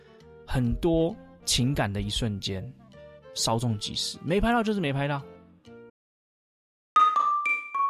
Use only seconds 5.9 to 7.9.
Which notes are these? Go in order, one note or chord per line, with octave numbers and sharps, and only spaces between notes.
D#6
D6
D7
C#6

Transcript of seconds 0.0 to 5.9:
很多情感的一瞬间，稍纵即逝，没拍到就是没拍到。